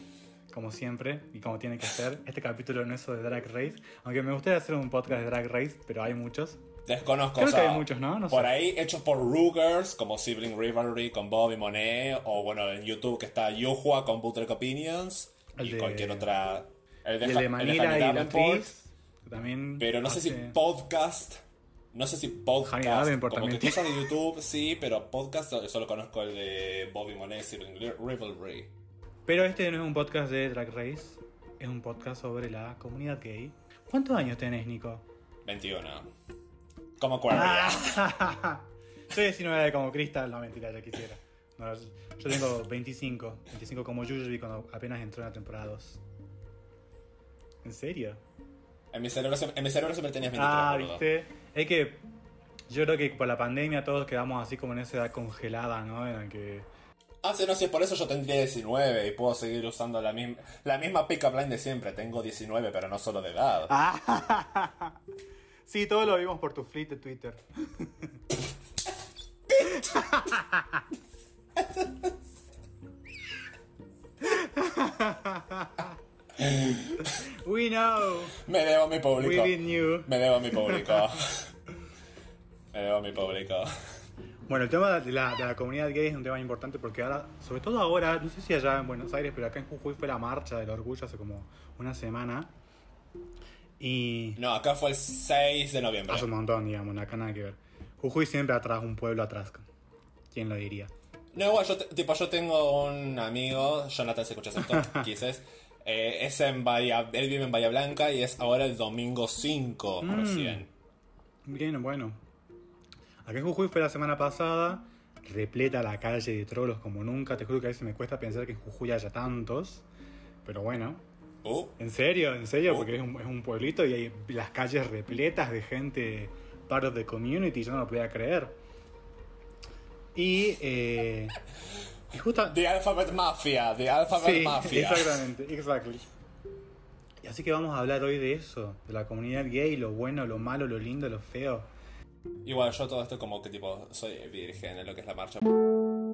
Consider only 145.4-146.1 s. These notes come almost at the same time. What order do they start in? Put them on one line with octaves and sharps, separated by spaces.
A3 A4 F#4